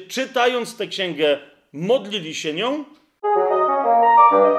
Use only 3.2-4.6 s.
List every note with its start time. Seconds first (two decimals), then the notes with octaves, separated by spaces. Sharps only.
3.24 G#4
3.36 F#3
3.51 D#5
3.68 C#4
3.83 A#3
4.03 A#5
4.18 D6
4.32 G2
4.45 D#5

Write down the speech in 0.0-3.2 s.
czytając tę księgę modlili się nią,